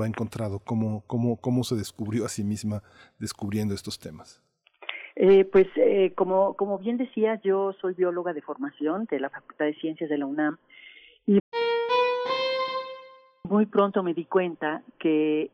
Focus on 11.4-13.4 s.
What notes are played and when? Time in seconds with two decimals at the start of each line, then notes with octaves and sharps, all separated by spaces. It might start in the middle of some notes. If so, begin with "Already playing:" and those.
11.54 A#4
11.90 B4
12.26 C5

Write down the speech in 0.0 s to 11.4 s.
ha encontrado? ¿Cómo, cómo, cómo se descubrió a sí misma descubriendo estos temas? Eh, pues eh, como, como bien decía, yo soy bióloga de formación de la Facultad de Ciencias de la UNAM Y